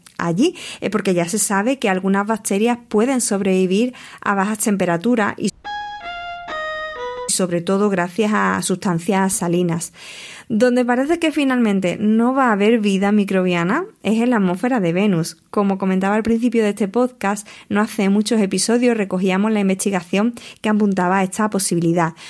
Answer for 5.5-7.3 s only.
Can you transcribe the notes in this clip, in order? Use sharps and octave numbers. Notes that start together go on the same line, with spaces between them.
G#5
F5
D#5
B4